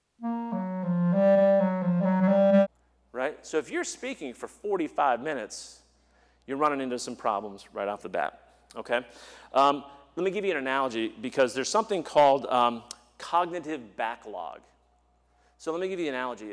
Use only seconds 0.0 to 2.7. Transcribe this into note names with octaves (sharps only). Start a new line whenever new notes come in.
A#3
F#3
F3
G3
G3
F#3
F3
G3
F#3
F#3
G3
G3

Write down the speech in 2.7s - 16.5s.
right? So if you're speaking for 45 minutes, you're running into some problems right off the bat, okay? Um, let me give you an analogy because there's something called um, cognitive backlog. So let me give you an analogy.